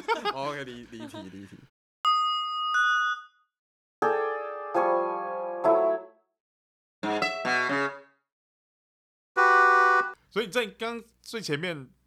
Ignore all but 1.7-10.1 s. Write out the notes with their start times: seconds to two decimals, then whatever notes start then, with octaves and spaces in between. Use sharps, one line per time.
2.05 D#6
2.74 F#6
4.02 G#4 A4 D5 G5
4.74 F3 G3 G#5 C#6
5.64 F#3 A3 E4
7.03 G#2
7.22 E5
7.45 B2
7.69 C#3
9.37 F#4 G4 B4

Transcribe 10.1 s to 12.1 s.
所以在刚最前面，